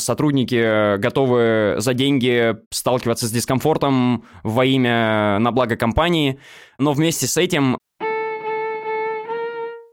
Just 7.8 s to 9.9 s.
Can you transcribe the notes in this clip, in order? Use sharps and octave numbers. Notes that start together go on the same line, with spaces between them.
A4
A4
A4
A#4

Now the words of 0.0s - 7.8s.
сотрудники готовы за деньги сталкиваться с дискомфортом во имя на благо компании, но вместе с этим